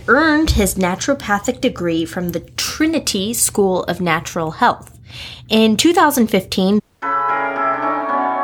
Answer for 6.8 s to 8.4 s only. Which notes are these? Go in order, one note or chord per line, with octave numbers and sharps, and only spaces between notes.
C#3 A4 B4
E3 G3 G#4 A#4
C3 G4 A4
D4
E3 G3 C#4 D#4
B2 B3 C#4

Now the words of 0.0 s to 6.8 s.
earned his naturopathic degree from the Trinity School of Natural Health. In 2015,